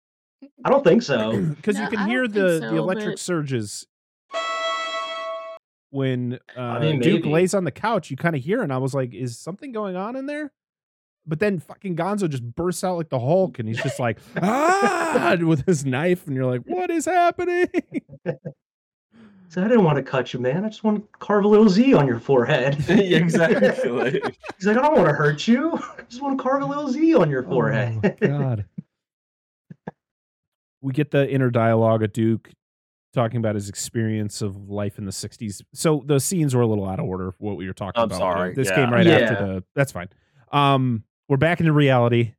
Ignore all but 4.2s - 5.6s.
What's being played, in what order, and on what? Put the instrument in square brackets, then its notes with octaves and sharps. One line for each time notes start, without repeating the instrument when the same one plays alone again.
[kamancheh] E5 C#6